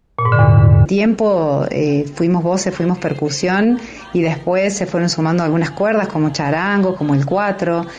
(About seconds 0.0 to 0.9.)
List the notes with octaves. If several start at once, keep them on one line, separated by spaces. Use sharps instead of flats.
A#2
G#2
D3
E2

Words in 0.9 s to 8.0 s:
tiempo eh, fuimos voces, fuimos percusión y después se fueron sumando algunas cuerdas como charango, como el cuatro,